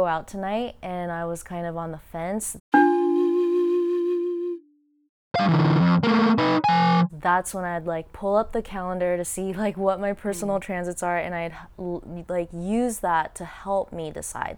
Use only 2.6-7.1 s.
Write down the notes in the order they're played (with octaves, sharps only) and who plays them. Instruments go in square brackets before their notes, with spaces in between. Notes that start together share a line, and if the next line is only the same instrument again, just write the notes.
[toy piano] D4 [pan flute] F4
[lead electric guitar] G3 F5
D3 E3
F2
A3 A#3
D#4 B4
F3 G#5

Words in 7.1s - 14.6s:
that's when I'd like pull up the calendar to see like what my personal mm. transits are, and I'd like use that to help me decide.